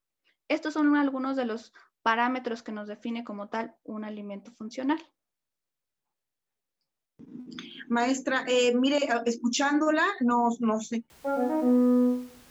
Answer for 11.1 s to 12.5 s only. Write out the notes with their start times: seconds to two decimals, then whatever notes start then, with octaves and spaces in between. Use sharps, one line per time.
11.25 C#4
11.37 B3
11.49 D#4
11.61 B3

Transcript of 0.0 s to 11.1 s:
Estos son algunos de los parámetros que nos define como tal un alimento funcional. Maestra, eh, mire, escuchándola nos, nos